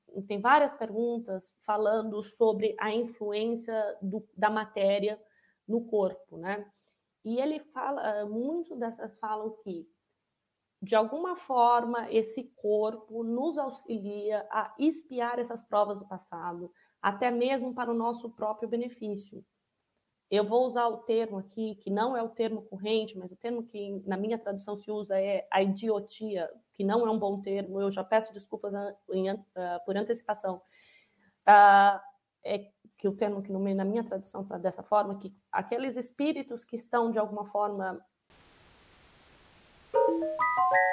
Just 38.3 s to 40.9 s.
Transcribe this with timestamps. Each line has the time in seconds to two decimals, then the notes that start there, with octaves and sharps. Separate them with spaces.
39.94 A4 A#4 C5 C#5 A#5
40.08 E4
40.22 D#5
40.39 B5 D#6 B6
40.57 F#5 C6
40.71 C#5 F#5 A5 G#6 A#6 B6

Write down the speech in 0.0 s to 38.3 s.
tem várias perguntas falando sobre a influência do, da matéria no corpo, né? E ele fala, muito dessas falam que, de alguma forma, esse corpo nos auxilia a espiar essas provas do passado, até mesmo para o nosso próprio benefício. Eu vou usar o termo aqui, que não é o termo corrente, mas o termo que na minha tradução se usa é a idiotia, que não é um bom termo, eu já peço desculpas por antecipação. Uh, é que o termo que na minha tradução está dessa forma, que aqueles espíritos que estão de alguma forma